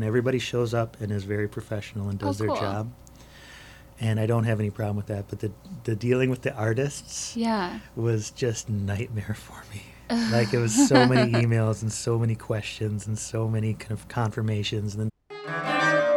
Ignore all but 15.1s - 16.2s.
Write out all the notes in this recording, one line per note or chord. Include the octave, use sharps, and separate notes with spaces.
G#4
D3 E3
G#2 C4 D4
D#2 D#4 D5
A#2 A#3